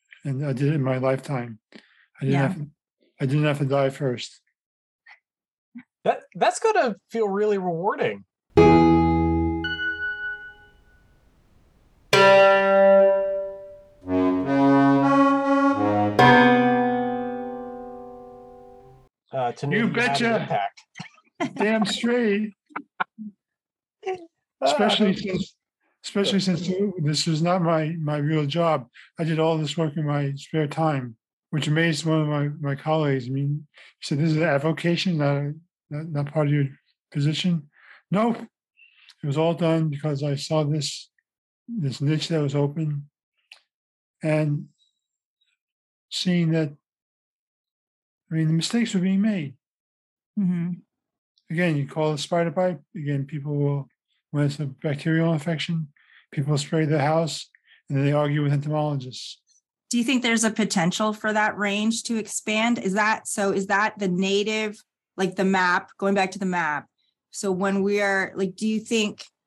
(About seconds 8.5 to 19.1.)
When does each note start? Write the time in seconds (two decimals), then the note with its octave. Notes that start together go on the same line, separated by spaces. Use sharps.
8.57 E2 E3 G#4
9.64 F#6
12.13 G3
14.04 F#2
14.42 C#3
15.01 C#4
15.42 C#4
15.72 G#2
16.19 C3 B3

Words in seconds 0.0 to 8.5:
and I did it in my lifetime. I didn't yeah. have to, I didn't have to die first. That that's gonna feel really rewarding.